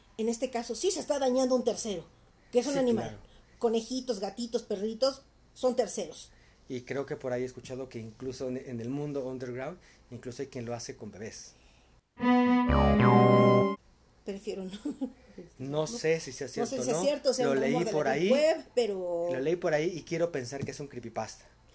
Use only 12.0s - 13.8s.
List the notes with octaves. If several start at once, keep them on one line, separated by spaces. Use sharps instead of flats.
B3
C#2 G#3 G#4 D5
B2 G3 C#4 C6